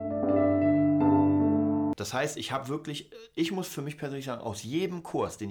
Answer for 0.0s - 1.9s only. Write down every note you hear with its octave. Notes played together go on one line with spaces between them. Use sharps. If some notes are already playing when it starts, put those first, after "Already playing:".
Already playing: G2 A3 E5
D5
G2
D5
E5
D3 E5
G2 A5
A3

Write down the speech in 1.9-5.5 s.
Das heißt, ich habe wirklich, ich muss für mich persönlich sagen, aus jedem Kurs, den